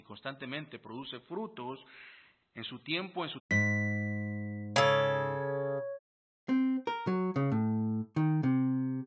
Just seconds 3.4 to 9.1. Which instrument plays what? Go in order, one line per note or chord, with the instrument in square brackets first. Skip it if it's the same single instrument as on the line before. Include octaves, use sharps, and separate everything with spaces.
[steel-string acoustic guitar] G#2 [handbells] B6
[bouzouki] C#3 A4 [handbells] C#5
[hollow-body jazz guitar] C4
A#4
F#3
C#3
A2
D#3
C3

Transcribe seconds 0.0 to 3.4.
constantemente produce frutos en su tiempo, en su